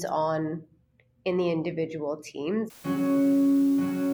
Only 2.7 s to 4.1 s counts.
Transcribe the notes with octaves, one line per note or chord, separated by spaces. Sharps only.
F#3 C#4 F#4
F#3 C#4 F#4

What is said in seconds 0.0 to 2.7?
on in the individual teams